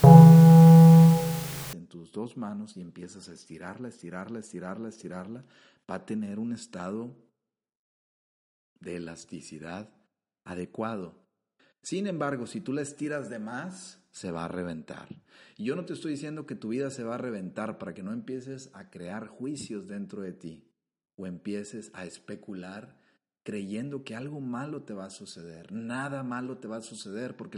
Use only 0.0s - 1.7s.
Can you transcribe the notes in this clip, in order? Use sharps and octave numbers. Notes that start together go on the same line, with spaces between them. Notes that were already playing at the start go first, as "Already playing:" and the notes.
C#3 E3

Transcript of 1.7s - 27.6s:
en tus dos manos y empiezas a estirarla, estirarla, estirarla, estirarla. Va a tener un estado de elasticidad adecuado. Sin embargo, si tú la estiras de más, se va a reventar. Y yo no te estoy diciendo que tu vida se va a reventar para que no empieces a crear juicios dentro de ti o empieces a especular creyendo que algo malo te va a suceder. Nada malo te va a suceder porque